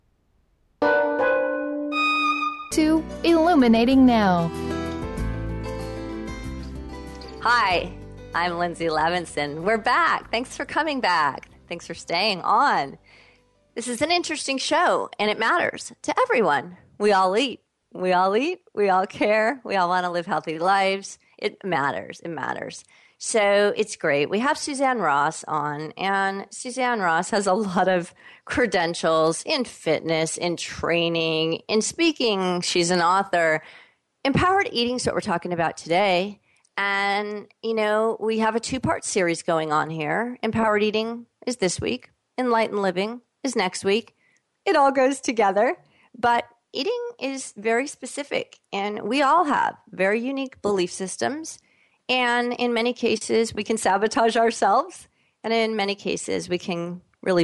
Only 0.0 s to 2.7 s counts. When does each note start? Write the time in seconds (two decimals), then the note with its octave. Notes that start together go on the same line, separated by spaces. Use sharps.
0.82 D4 A#4 B4 F#5
1.19 B4 C5 G#5
1.93 D#6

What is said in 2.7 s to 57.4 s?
to Illuminating Now. Hi, I'm Linzi Levinson. We're back. Thanks for coming back. Thanks for staying on. This is an interesting show, and it matters to everyone. We all eat. We all eat. We all care. We all want to live healthy lives. It matters. It matters. So it's great. We have Suzanne Ross on, and Suzanne Ross has a lot of credentials in fitness, in training, in speaking. She's an author. Empowered eating is what we're talking about today. And, you know, we have a two part series going on here. Empowered eating is this week, enlightened living is next week. It all goes together. But eating is very specific, and we all have very unique belief systems and in many cases, we can sabotage ourselves. And in many cases, we can really